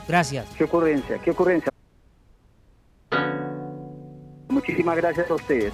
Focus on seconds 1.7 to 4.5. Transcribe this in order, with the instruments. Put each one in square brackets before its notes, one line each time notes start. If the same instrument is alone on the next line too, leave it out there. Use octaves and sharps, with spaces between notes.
[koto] D3 F3 B3 C#4 F#4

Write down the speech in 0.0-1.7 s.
Gracias. Qué ocurrencia, qué ocurrencia.